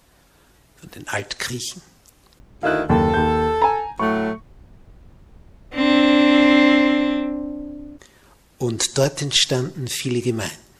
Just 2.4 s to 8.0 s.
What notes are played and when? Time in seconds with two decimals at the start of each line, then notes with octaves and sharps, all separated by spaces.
2.63 D2 D#3 E4 F5 F#6
2.89 F#1 D#2 A4
3.14 D#2 G6
3.62 G#5 A#5
3.99 A2 F#3 A3 C#6
5.75 C4 D4